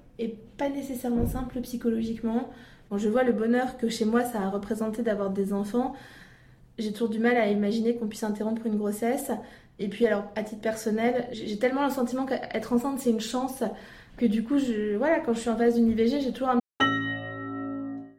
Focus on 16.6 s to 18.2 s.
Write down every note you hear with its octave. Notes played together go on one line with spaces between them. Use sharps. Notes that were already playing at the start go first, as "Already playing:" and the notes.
A1 E6 A#6 F#7